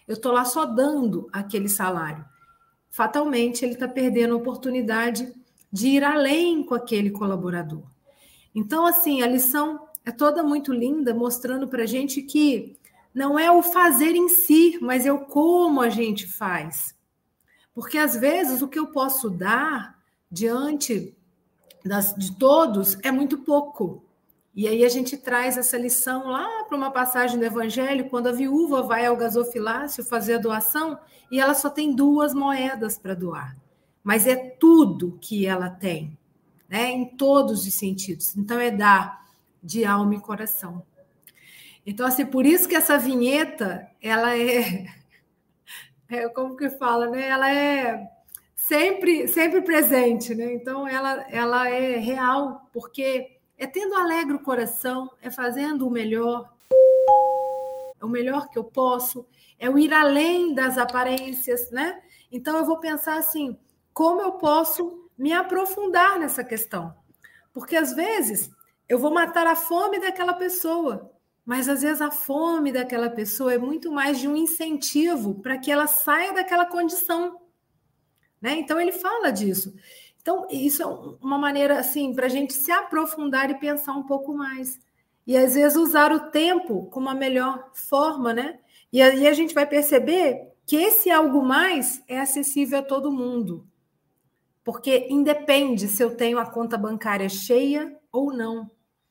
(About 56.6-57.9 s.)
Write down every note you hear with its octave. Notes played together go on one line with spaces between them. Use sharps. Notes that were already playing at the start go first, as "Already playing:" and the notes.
C5
G#5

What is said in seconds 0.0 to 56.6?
Eu estou lá só dando aquele salário. Fatalmente ele está perdendo a oportunidade de ir além com aquele colaborador. Então, assim, a lição é toda muito linda, mostrando para a gente que não é o fazer em si, mas é o como a gente faz. Porque às vezes o que eu posso dar diante das, de todos é muito pouco. E aí a gente traz essa lição lá para uma passagem do Evangelho, quando a viúva vai ao gasofilácio fazer a doação e ela só tem duas moedas para doar. Mas é tudo que ela tem, né? em todos os sentidos. Então é dar de alma e coração. Então, assim, por isso que essa vinheta, ela é, é como que fala, né? Ela é sempre, sempre presente, né? Então ela, ela é real, porque é tendo alegre o coração, é fazendo o melhor,